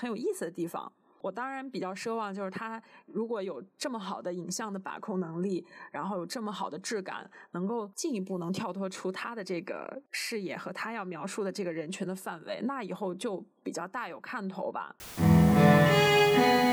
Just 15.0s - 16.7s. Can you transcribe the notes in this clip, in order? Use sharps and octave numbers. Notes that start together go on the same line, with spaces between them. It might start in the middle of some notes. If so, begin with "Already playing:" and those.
E2 G#2
D3 E3
G#4
B3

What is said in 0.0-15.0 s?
很有意思的地方，我当然比较奢望，就是他如果有这么好的影像的把控能力，然后有这么好的质感，能够进一步能跳脱出他的这个视野和他要描述的这个人群的范围，那以后就比较大有看头吧。